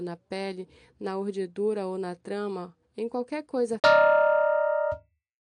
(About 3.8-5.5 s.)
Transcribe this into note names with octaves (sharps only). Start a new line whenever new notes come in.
D5 D#5 A#5 F6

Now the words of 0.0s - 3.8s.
na pele, na urdidura ou na trama, em qualquer coisa